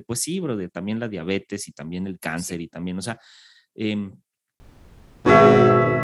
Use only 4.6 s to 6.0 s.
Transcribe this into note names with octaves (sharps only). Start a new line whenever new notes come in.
G#1 B2 D#4 G#4 C#5 E5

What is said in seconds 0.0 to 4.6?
Pues sí, brother, también la diabetes y también el cáncer y también, o sea, em,